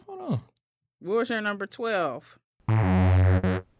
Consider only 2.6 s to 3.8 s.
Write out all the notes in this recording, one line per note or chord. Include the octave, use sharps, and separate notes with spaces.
A2
F#2
F#2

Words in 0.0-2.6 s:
Hold on. What was your number twelve?